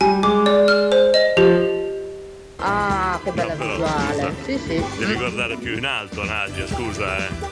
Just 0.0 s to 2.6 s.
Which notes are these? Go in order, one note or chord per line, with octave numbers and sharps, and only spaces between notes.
G3 G#5
G#3 D6
D5
F6
C5
D#5
F3 G4